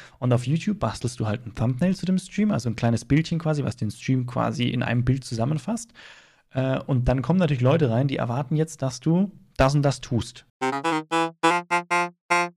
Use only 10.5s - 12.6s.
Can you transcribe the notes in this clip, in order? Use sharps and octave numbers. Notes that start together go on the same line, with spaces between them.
C3
C#3
E3
D#3
E3
E3
F3
F3
F3
F3